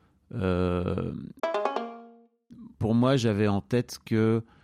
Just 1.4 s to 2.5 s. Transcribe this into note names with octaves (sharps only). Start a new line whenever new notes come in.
E4
G#3
C#4
A#3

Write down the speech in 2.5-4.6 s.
pour moi, j'avais en tête que